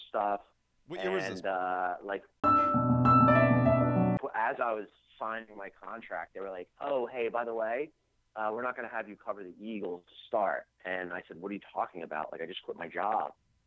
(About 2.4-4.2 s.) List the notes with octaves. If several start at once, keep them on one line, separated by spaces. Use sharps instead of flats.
D4 E6
D4
B2
B2
B2 E6
B2
D5
D4 E5
B2
B2 E5
D4
F#3